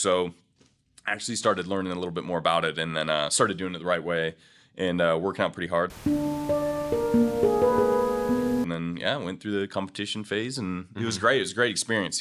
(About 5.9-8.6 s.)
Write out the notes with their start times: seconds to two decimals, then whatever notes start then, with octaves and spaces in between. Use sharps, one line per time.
6.06 D4
6.49 D5
6.92 A#4
7.14 A#3
7.43 G#4
7.62 B4
7.78 G#4
8.29 B3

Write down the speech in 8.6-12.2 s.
And then yeah, went through the competition phase, and it was great. It was a great experience.